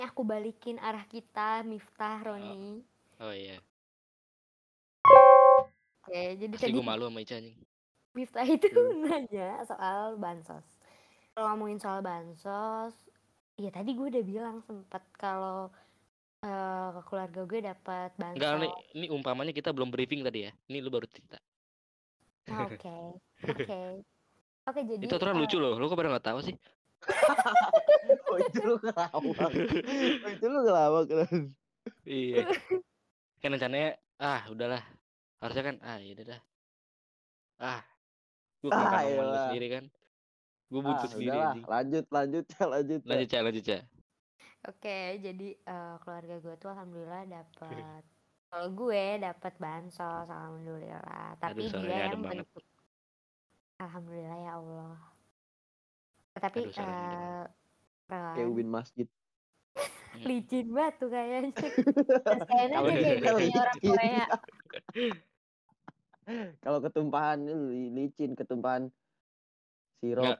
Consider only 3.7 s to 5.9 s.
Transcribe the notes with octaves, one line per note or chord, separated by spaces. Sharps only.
C5 C#5 G5 C6 C#6